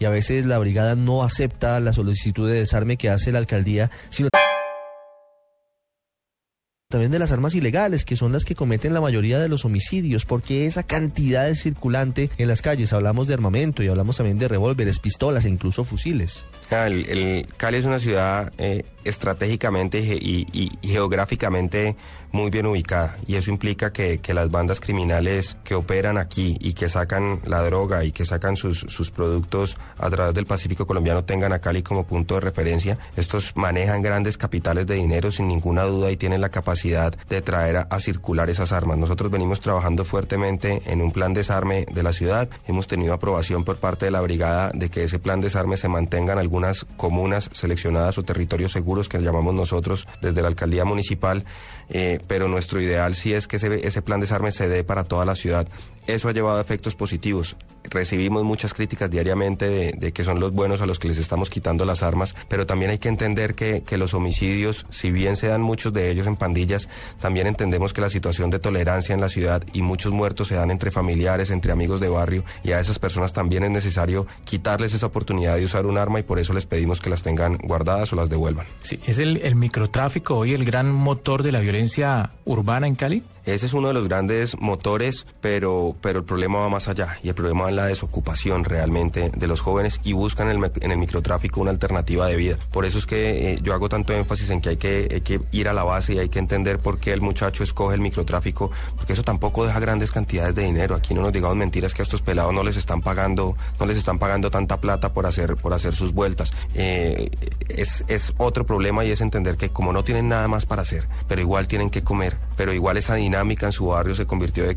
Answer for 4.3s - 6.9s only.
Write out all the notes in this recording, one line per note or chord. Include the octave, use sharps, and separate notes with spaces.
D5 G5 G#5 C6